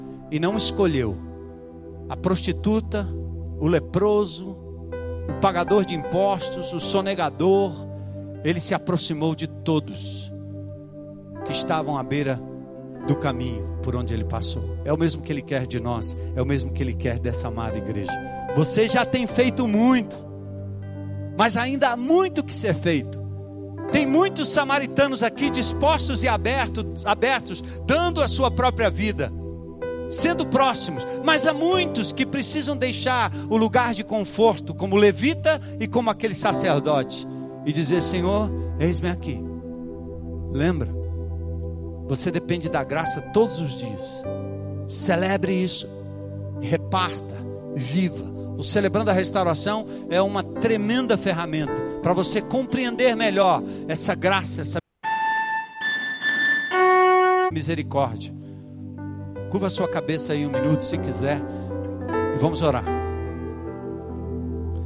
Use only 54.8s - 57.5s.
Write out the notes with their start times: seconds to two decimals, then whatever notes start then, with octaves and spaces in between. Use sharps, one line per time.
55.04 A5
55.81 A6
56.22 A6
56.71 F#4